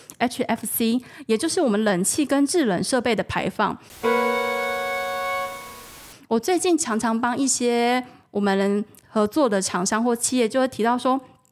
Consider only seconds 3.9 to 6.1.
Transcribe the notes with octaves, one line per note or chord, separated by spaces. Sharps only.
A#3 B4 C#5 F#5